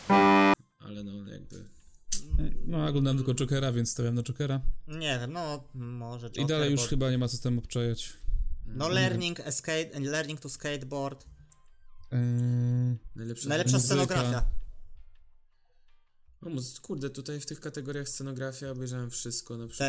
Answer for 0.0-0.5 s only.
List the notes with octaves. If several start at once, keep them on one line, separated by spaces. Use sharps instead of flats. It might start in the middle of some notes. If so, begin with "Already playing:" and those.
G2 G3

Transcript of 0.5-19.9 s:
ale no jakby... No, oglądam tylko Jokera, więc stawiam na Jokera. Nie wiem, no może Joker, I dalej już bo... chyba nie ma co tam obczajać. No learning, a skate, learning to skateboard. Eee, Najlepsza, Najlepsza scenografia. No, kurde, tutaj w tych kategoriach scenografia obejrzałem wszystko na przykład.